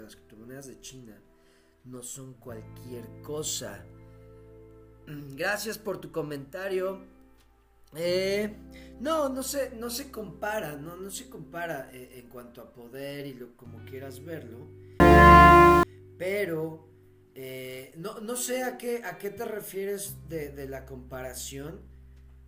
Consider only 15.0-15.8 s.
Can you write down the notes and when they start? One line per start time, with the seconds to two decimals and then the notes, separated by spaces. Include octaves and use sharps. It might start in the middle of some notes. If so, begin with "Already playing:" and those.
Already playing: D2 D3 F3 F4